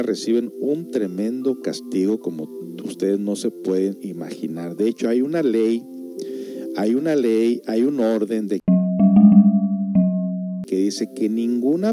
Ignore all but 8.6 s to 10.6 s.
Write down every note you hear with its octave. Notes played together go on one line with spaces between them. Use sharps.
F#3
G3
G#3
G3
F#3